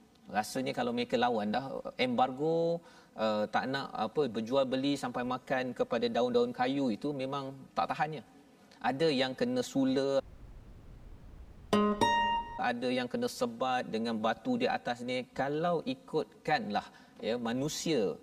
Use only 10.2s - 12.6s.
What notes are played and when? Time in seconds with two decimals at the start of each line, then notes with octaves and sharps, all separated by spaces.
11.73 G#3
12.01 A#5